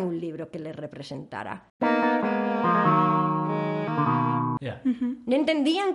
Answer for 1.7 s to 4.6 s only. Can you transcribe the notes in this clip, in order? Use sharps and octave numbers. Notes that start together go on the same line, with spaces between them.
A#3 B3 D#4
B3 D#4
G#3 A#3 B3
F3 G#3
G#3
D#3 F#3
G#3
D#3 A#3
D3
B2 D#3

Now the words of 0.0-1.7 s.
un libro que les representara.